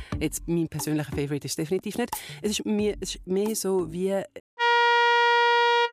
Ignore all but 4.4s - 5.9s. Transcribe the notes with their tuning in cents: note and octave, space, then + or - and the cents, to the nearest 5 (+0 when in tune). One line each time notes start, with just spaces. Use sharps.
A#4 +30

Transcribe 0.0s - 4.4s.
Jetzt, mein persönlicher Favorite ist definitiv nicht. Es ist mehr, es ist mehr so wie,